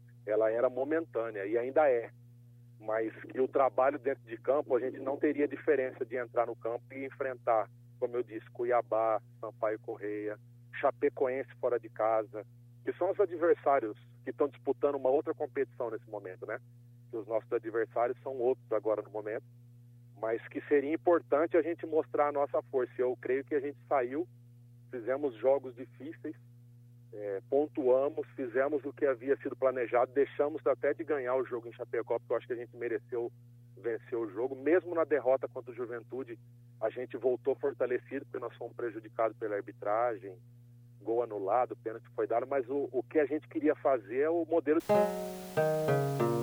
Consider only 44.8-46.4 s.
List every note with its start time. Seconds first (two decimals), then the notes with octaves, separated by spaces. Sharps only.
44.89 G#3
44.94 F#3
45.57 D#3
45.88 C#3
46.20 A#2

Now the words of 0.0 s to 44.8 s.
ela era momentânea e ainda é. Mas que o trabalho dentro de campo, a gente não teria diferença de entrar no campo e enfrentar, como eu disse, Cuiabá, Sampaio Correia, Chapecoense fora de casa, que são os adversários que estão disputando uma outra competição nesse momento, né? que os nossos adversários são outros agora no momento, mas que seria importante a gente mostrar a nossa força. Eu creio que a gente saiu, fizemos jogos difíceis, é, pontuamos, fizemos o que havia sido planejado, deixamos até de ganhar o jogo em Chapecó, porque eu acho que a gente mereceu vencer o jogo. Mesmo na derrota contra o Juventude, a gente voltou fortalecido, porque nós fomos prejudicados pela arbitragem, gol anulado, pênalti foi dado, mas o, o que a gente queria fazer, o modelo